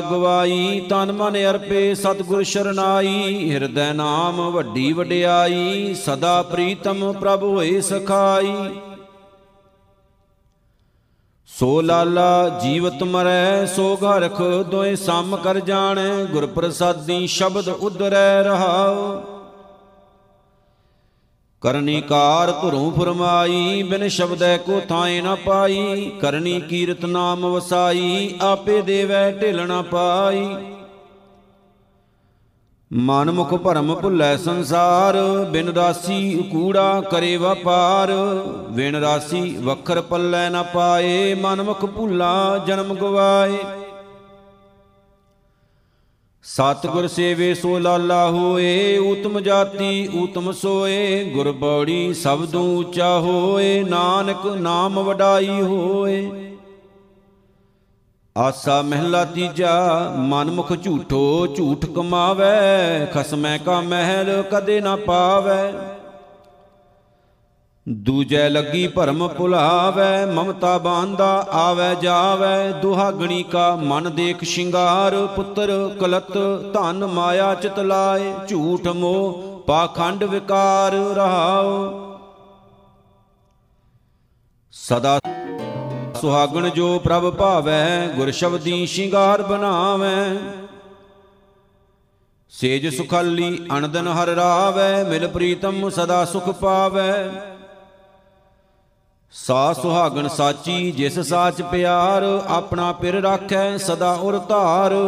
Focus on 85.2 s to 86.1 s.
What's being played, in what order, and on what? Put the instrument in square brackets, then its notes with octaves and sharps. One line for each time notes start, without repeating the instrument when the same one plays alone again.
[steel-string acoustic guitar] E3 D#4 F4 [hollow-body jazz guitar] F#5
[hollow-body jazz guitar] C#4 F#4 A#4
[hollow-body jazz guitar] B2 [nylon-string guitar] A3 D4 D#4 [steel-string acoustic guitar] C5
[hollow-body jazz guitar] C3
[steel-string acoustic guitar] A#3 B3 A4